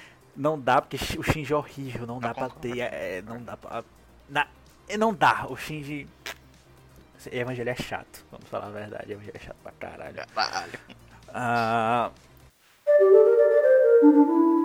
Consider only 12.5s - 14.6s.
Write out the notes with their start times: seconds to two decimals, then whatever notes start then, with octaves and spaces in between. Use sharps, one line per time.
12.87 D5
13.00 G4
13.12 A4
13.25 A#4
13.38 D5
13.50 D5
13.63 C5
13.82 A#4
14.02 D4
14.14 D4
14.27 E4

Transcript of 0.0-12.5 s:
Não dá, porque o Shinji é horrível, não Eu dá pra ter. é, não dá pra. Na, é, não dá, o Shinji. Evangelho é chato, vamos falar a verdade, Evangelho é chato pra caralho. Caralho. Ah,